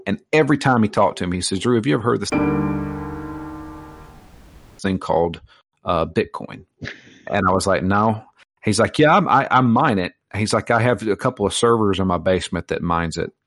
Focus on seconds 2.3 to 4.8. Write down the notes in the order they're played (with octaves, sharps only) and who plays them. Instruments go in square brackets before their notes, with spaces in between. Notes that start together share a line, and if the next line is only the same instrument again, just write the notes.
[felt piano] D#2 D3 G3 D7